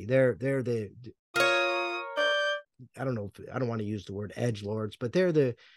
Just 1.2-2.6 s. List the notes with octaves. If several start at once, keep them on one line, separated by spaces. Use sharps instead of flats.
F4 A#4 C#5 D#6
D5 G6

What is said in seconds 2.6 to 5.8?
I don't know, I don't want to use the word edge lords, but they're the